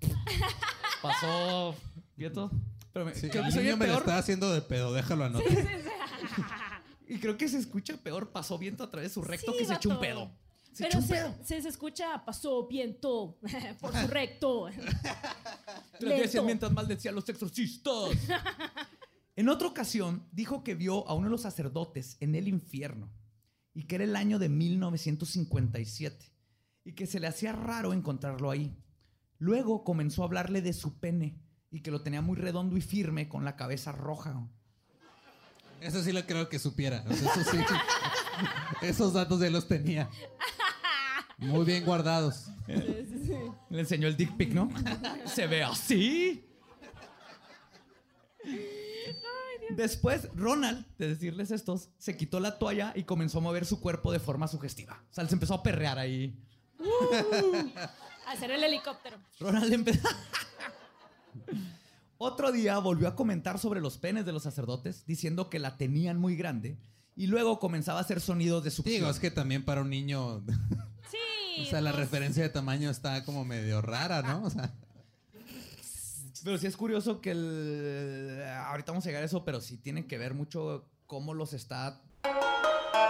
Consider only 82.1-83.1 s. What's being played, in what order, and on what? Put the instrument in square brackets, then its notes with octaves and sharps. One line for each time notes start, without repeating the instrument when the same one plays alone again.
[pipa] C#4
A#4
D#5
A3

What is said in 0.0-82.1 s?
Pasó viento. Pero me- Sí, creo que el niño me lo está haciendo de pedo, déjalo anotar. Y creo que se escucha peor. Pasó viento a través de su recto Sí, que se echó un pedo. Se Pero se, pedo. se, se escucha, pasó viento por su recto. Tres veces Lento. mientras maldecía a los exorcistas. en otra ocasión, dijo que vio a uno de los sacerdotes en el infierno y que era el año de 1957 y que se le hacía raro encontrarlo ahí. Luego comenzó a hablarle de su pene y que lo tenía muy redondo y firme con la cabeza roja. Eso sí lo creo que supiera. O sea, eso sí. Esos datos ya los tenía. Muy bien guardados. Le enseñó el dick pic, ¿no? Se ve así. Después, Ronald, de decirles estos, se quitó la toalla y comenzó a mover su cuerpo de forma sugestiva. O sea, se empezó a perrear ahí. Hacer el helicóptero. Ronald empezó. Otro día volvió a comentar sobre los penes de los sacerdotes, diciendo que la tenían muy grande. Y luego comenzaba a hacer sonidos de succión. Digo, es que también para un niño. Sí. O sea, la referencia de tamaño está como medio rara, ¿no? O sea. Pero sí es curioso que el... ahorita vamos a llegar a eso, pero sí tiene que ver mucho cómo los está,